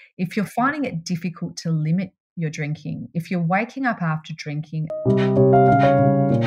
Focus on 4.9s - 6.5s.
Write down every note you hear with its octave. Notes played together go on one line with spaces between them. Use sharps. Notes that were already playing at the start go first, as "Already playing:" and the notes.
Already playing: D#5
C3 G3
C3 G3 C#5
F5
C#3 G3 F5
C#5
C#3 G3
A#2